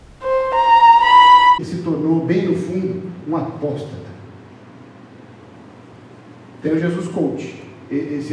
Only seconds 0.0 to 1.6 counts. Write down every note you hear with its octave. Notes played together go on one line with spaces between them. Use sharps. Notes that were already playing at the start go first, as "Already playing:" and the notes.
C5
A#5
B5